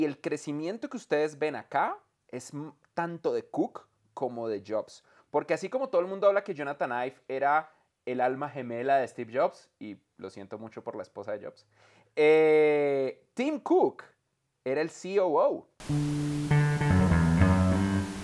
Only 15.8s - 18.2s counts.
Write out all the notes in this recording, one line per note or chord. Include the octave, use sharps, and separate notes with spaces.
D3
D3
D3
F#2
F#2
E2
F#2
G2